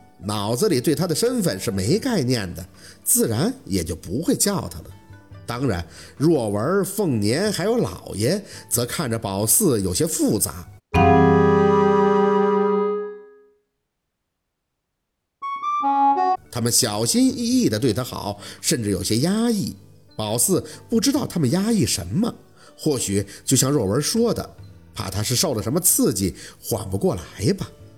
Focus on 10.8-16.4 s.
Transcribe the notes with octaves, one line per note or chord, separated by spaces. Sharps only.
F#2 E3 G3 C4 G#4 F5 F#5
C#6
D6
C#4
F#4